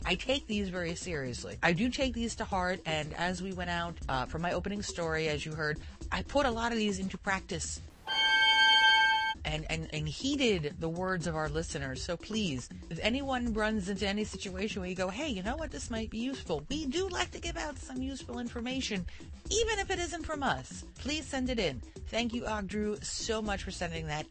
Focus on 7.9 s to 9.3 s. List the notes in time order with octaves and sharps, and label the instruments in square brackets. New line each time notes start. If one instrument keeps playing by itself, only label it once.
[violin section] A5 G6 C#7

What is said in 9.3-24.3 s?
and, and, and heeded the words of our listeners. So please, if anyone runs into any situation where you go, hey, you know what, this might be useful, we do like to give out some useful information, even if it isn't from us. Please send it in. Thank you, Ogdrew, so much for sending that